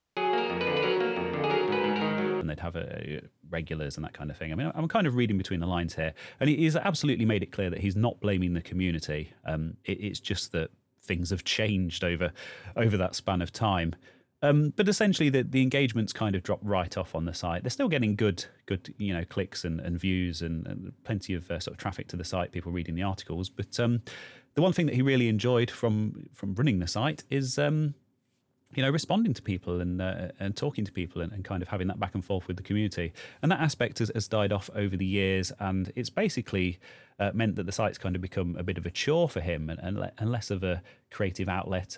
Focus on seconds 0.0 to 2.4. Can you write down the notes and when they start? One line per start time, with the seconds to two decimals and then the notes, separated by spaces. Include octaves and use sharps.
0.17 F#3 G#4
0.33 A#3 A#4
0.50 F2
0.61 B4
0.67 D3
0.77 B4
0.83 F#3 A#4
1.00 A#3
1.16 F2
1.34 D3
1.44 G#4
1.50 F#3 A#4
1.68 G#2 B4
1.84 G#2
1.96 A#4
2.01 D#3
2.18 F#3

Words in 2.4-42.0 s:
and they'd have a, regulars and that kind of thing. I mean I'm kind of reading between the lines here and he's absolutely made it clear that he's not blaming the community. Um, it, it's just that things have changed over over that span of time. Um, but essentially, the, the engagements kind of dropped right off on the site. They're still getting good, good, you know, clicks and, and views and, and plenty of uh, sort of traffic to the site, people reading the articles. But um, the one thing that he really enjoyed from from running the site is um, you know, responding to people and uh, and talking to people and, and, kind of having that back and forth with the community. And that aspect has, has died off over the years, and it's basically uh, meant that the site's kind of become a bit of a chore for him and, and, le- and less of a creative outlet